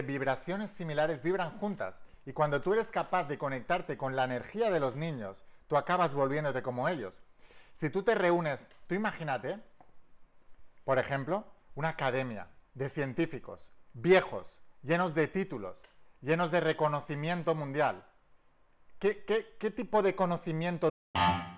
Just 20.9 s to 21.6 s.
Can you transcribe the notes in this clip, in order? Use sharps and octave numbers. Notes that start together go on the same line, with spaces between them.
F2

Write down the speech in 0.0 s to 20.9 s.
vibraciones similares vibran juntas. Y cuando tú eres capaz de conectarte con la energía de los niños, tú acabas volviéndote como ellos. Si tú te reúnes, tú imagínate, por ejemplo, una academia de científicos viejos, llenos de títulos, llenos de reconocimiento mundial. ¿Qué, tipo de conocimiento